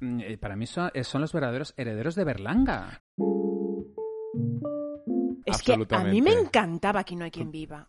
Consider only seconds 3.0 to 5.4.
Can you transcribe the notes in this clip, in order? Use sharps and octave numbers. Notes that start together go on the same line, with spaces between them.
G3 G#3 C#4 F4 G#4 A4
A4
A#2 C#3 A#3
D4 D5
A3 B3 C4 F4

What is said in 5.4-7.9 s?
Es que a mí me encantaba Aquí no hay quien viva.